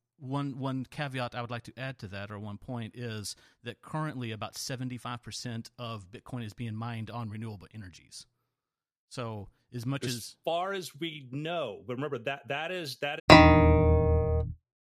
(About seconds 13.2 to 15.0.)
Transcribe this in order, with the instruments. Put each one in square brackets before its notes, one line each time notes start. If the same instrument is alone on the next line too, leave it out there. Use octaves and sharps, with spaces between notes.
[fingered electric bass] D#1 E2 D4 [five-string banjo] D#3 B5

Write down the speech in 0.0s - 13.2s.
one one caveat I would like to add to that, or one point, is that currently about seventy five percent of Bitcoin is being mined on renewable energies. So as much as as far as we know but remember that that is that